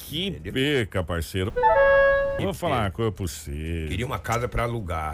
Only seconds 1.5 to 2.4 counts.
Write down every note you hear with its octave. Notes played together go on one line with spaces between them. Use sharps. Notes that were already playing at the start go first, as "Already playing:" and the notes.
B4
A5
E5
C#5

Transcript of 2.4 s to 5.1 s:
Que Vou falar uma coisa pra você. Queria uma casa pra alugar.